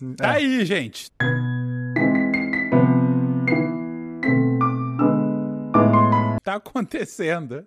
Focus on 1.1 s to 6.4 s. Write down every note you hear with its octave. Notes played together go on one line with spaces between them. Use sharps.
B2 B3 G#6
E3 G#3 C4 B6
B6
C7
B6
C3 F3 B3
E3 B3 C7
B2 A3 C4 B6
D6
D3 G#3 B3 E6
A2 G#3 B3 D6
C6
B5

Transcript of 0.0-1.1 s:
Tá é. aí, gente.